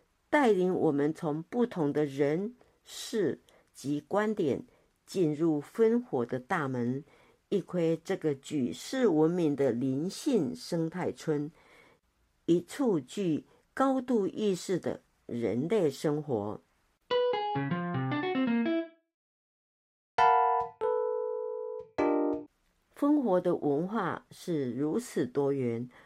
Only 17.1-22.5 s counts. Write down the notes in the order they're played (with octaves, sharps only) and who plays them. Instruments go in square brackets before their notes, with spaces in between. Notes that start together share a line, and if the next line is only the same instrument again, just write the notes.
[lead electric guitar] B4
G#4
C#3
F3
C3
D4
F#4
C4
A#3
E4
[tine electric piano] A#4 F5 F#5 A5 B5
A4 B4
D4 F4 G4 A#4 D#5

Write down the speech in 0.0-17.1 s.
带领我们从不同的人事及观点进入烽火的大门，一窥这个举世闻名的灵性生态村，一处具高度意识的人类生活。